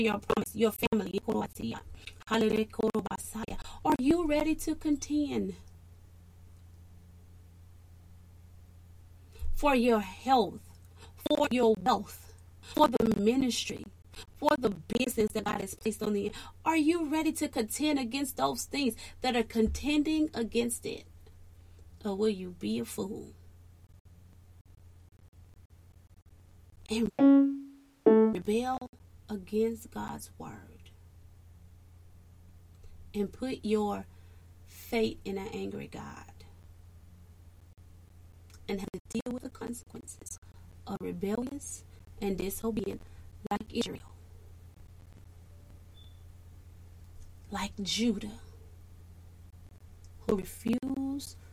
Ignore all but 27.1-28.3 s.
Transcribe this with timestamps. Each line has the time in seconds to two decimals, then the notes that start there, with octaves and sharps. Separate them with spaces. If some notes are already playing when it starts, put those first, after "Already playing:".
27.19 C#4
28.06 A3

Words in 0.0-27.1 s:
your promise, your family? Are you ready to contend for your health, for your wealth, for the ministry, for the business that God has placed on the Are you ready to contend against those things that are contending against it? Or will you be a fool and